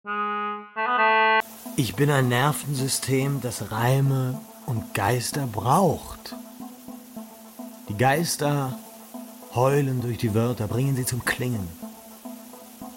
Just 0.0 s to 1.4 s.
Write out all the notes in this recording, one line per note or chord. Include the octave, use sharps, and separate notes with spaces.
G#3
A3
B3
A3